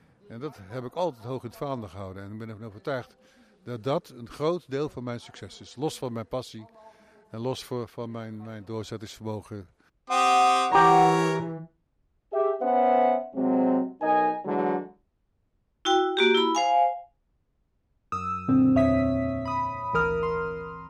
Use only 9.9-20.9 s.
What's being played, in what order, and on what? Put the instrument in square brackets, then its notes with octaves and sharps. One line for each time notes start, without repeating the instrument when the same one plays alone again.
[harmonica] C4 G4 D#6 [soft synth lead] F#5
[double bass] E3 [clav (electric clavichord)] G4 A#5 [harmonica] A#4 C#5
[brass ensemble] G4 G#4 E5
B3 C#4 B4 C5 E5 F#5
C3 F#3 G#3 C4
B1 D#4 A#4 D#5 G#5
D3 E3 F#3 G#3
[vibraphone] E4 F#4 G5
A#3 F#4 G4
E4 B5
C5 F5 G#5
[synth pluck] F#2 D#6 E6
C#2 F#2 A#2 D3 C4
E2 A#2 C#5 E5 D#6 B6
B5 D#6
G#1 D2 E3 A#4 D#6 F6
C6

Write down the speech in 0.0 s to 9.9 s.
En dat heb ik altijd hoog in het vaandel gehouden. En ik ben ervan overtuigd dat dat een groot deel van mijn succes is. Los van mijn passie en los voor, van mijn, mijn doorzettingsvermogen